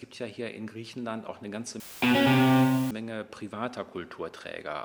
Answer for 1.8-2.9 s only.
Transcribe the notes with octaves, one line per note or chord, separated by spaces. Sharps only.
B2
C#4
C3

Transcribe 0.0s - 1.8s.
gibt ja hier in Griechenland auch eine ganze